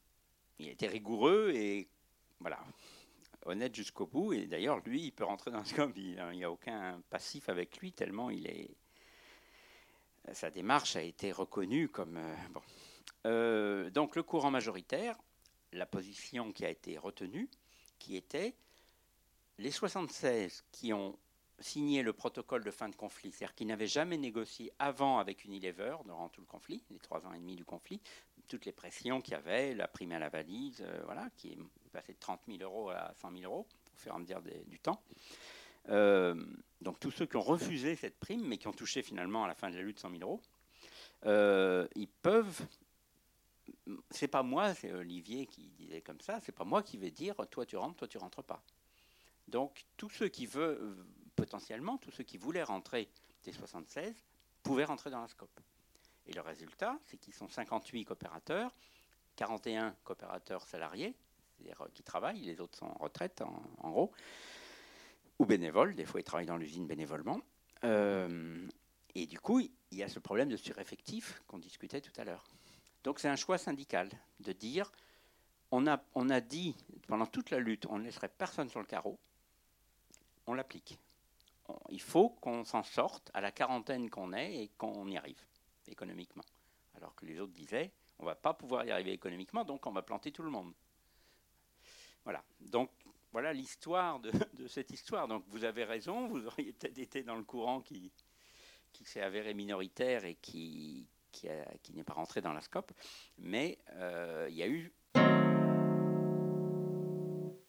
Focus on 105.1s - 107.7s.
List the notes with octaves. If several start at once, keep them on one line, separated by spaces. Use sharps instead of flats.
D#3 F#3 A3 C4